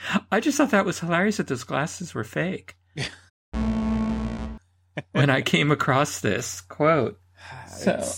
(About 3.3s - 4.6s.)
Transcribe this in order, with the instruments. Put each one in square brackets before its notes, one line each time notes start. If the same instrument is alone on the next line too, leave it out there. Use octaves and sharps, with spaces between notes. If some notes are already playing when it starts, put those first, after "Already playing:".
[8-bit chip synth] A#1 [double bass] A3